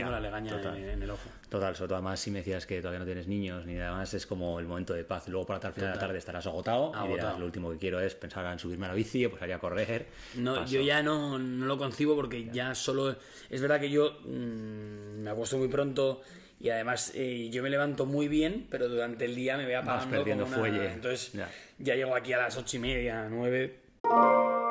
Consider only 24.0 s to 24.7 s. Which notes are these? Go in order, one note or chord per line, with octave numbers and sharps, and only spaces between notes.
A#4
A#3
D5
C5